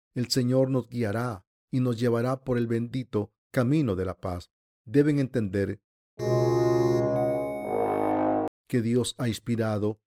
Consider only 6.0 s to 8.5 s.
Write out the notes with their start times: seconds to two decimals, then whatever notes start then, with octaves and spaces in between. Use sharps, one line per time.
6.19 C#2 B2 G#3 F4 F#4
7.16 F#5
7.61 G#1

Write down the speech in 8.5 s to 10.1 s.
que Dios ha inspirado